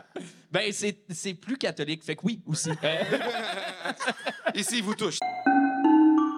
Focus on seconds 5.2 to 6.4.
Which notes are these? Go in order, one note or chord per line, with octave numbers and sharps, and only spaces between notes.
F#5
C#4
D#4
D6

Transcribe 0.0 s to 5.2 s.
Ben, c'est, c'est plus catholique, fait que oui, aussi. Euh, Ici, il vous touche.